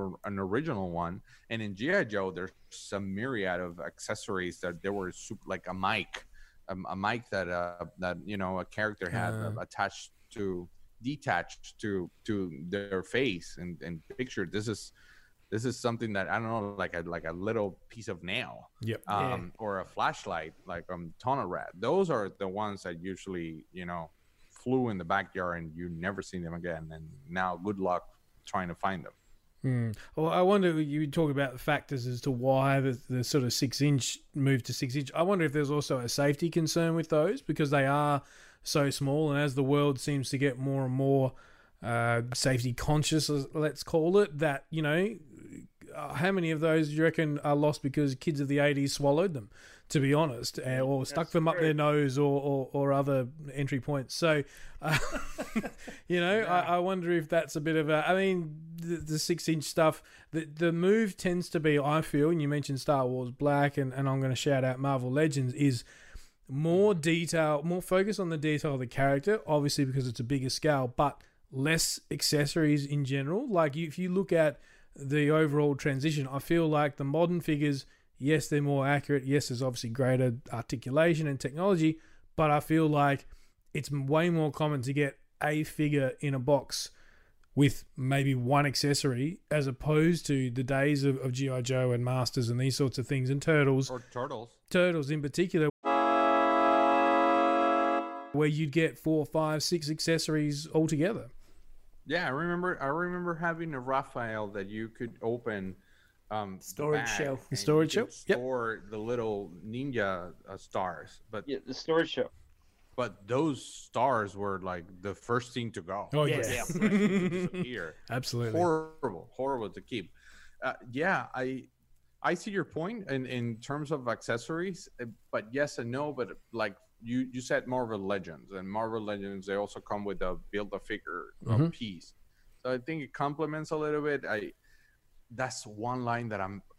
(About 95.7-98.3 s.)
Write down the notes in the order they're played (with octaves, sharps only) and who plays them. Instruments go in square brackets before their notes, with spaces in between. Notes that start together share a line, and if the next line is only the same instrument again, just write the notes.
[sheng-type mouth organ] A#3 C#4 E4 G#4 E5